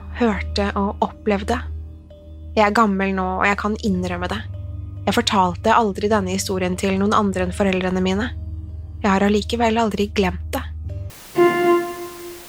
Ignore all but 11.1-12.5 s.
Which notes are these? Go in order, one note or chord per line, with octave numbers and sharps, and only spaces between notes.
F4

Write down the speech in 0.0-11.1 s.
hørte og opplevde. Jeg er gammel nå, og jeg kan innrømme det. Jeg fortalte aldri denne historien til noen andre enn foreldrene mine. Jeg har allikevel aldri glemt det.